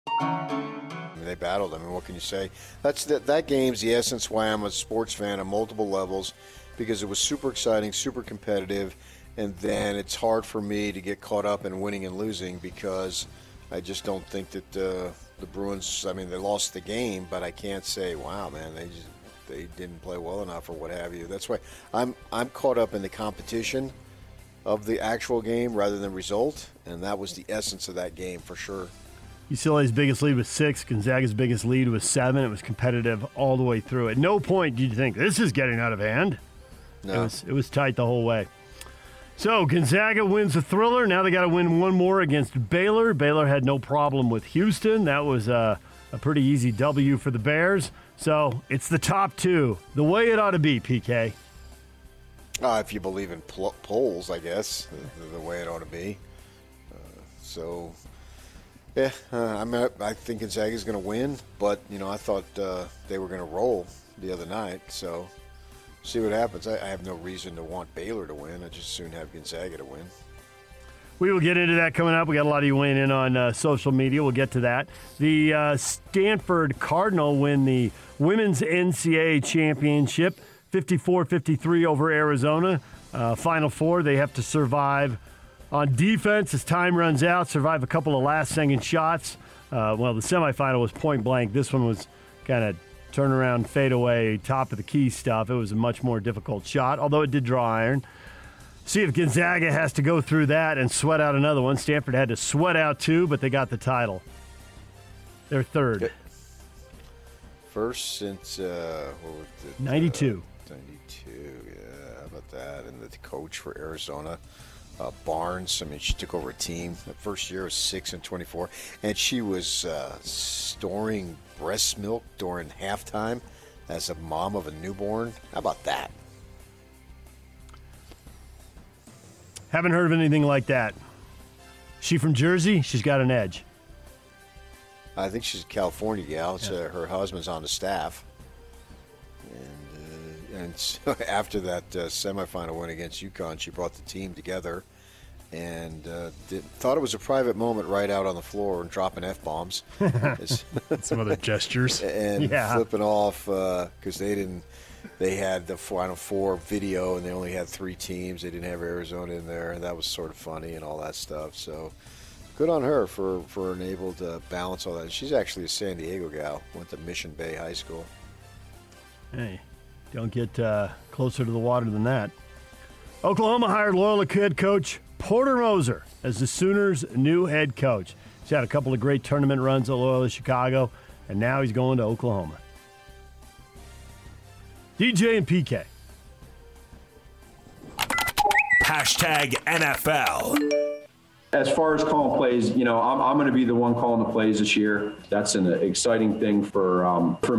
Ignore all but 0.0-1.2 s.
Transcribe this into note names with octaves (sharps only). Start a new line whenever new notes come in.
A#5
D#3 E3 C#4 F#5
D3 A3 C#4
E3 F#3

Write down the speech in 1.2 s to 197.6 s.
mean they battled. I mean, what can you say? That's that. That game's the essence why I'm a sports fan on multiple levels, because it was super exciting, super competitive, and then it's hard for me to get caught up in winning and losing because I just don't think that uh, the Bruins. I mean, they lost the game, but I can't say, "Wow, man, they just they didn't play well enough" or what have you. That's why I'm I'm caught up in the competition of the actual game rather than result, and that was the essence of that game for sure. UCLA's biggest lead was six. Gonzaga's biggest lead was seven. It was competitive all the way through. At no point did you think this is getting out of hand. No. It was it was tight the whole way. So Gonzaga wins the thriller. Now they got to win one more against Baylor. Baylor had no problem with Houston. That was a, a pretty easy W for the Bears. So it's the top two, the way it ought to be. PK. Uh, if you believe in pl- polls, I guess the, the, way it ought to be. Uh, so, yeah, uh, I'm. I think Gonzaga is going to win, but you know, I thought uh, they were going to roll the other night. So see what happens. I, I, have no reason to want Baylor to win. I just soon have Gonzaga to win. We will get into that coming up. We got a lot of you weighing in on uh, social media. We'll get to that. The uh, Stanford Cardinal win the women's NCAA championship, 54-53 over Arizona. Uh, Final four. They have to survive on defense as time runs out. Survive a couple of last-second shots. Uh, well, the semifinal was point blank. This one was kind of turnaround, fadeaway, top of the key stuff. It was a much more difficult shot, although it did draw iron. See if Gonzaga has to go through that and sweat out another one. Stanford had to sweat out two, but they got the title. They're third. First since uh, it, 92. Uh, 92, yeah. How about that? And the coach for Arizona uh, Barnes. I mean, she took over a team. The first year was six and twenty-four, and she was uh, storing breast milk during halftime. as a mom of a newborn. How about that? Haven't heard of anything like that. She from Jersey? She's got an edge. I think she's a California gal. Uh, her husband's on the staff. And, and so after that uh, semifinal win against UConn, she brought the team together and uh, did, thought it was a private moment right out on the floor and dropping f bombs, some other gestures, and Yeah. flipping off because they didn't. They had the Final Four video, and they only had three teams. They didn't have Arizona in there, and that was sort of funny and all that stuff. So, good on her for for being able to balance all that. She's actually a San Diego gal. Went to Mission Bay High School. Hey, don't get uh, closer to the water than that. Oklahoma hired Loyola head coach Porter Moser as the Sooners' new head coach. He's had a couple of great tournament runs at Loyola Chicago, and now he's going to Oklahoma. DJ and PK. Hashtag NFL. As far as calling plays, you know, I'm, I'm going to be the one calling the plays this year. That's an exciting thing for um, for